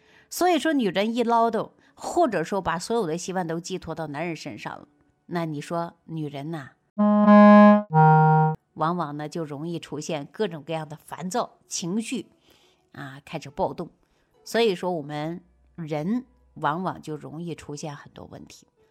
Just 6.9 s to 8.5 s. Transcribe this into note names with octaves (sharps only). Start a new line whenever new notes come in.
G#3
G#3
D#3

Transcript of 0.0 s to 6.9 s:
所以说，女人一唠叨，或者说把所有的希望都寄托到男人身上了，那你说女人呐，